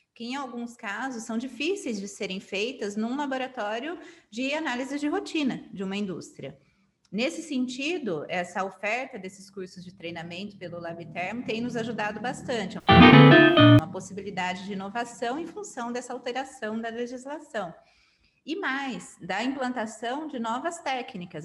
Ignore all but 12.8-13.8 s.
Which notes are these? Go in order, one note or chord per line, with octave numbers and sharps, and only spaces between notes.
B1 F2 E3 A3 G4 G5
B3 D#4 F4 G4 A4 A#4
D3 A#3 C4 G#4 A4 B4
D#4 F4 E5
A#2 D4 D#5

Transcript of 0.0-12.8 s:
que em alguns casos são difíceis de serem feitas num laboratório de análise de rotina de uma indústria. Nesse sentido, essa oferta desses cursos de treinamento pelo LabTerm tem nos ajudado bastante, é